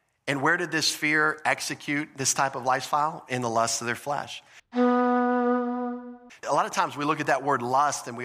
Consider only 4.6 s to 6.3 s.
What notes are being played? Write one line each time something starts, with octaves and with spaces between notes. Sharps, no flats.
B3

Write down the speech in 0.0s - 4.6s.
And where did this fear execute this type of lifestyle? In the lust of their flesh.